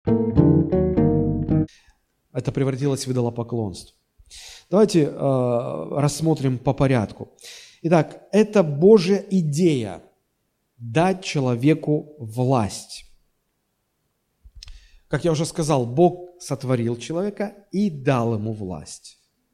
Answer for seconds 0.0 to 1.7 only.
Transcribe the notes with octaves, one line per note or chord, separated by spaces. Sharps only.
A2 A3 A#3
F2 D3 E3 G3
D#2 F#3
G1 D#3 A#3
G1 D#3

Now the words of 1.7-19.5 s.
Это превратилось в идолопоклонство. Давайте э, рассмотрим по порядку. Итак, это Божья идея– дать человеку власть. Как я уже сказал, Бог сотворил человека и дал ему власть.